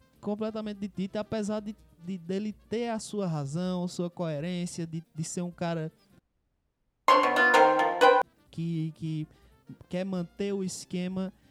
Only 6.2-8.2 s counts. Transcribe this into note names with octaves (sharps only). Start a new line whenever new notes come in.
D4 C5 C#5 C6
B2
B3 F4
D#3 C4 A#4 C5
F3
B4 C5 G5